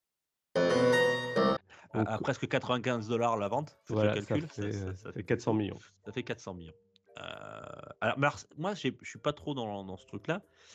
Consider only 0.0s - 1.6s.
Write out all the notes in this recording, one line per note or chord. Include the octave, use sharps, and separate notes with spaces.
F2
B2
A#5
C2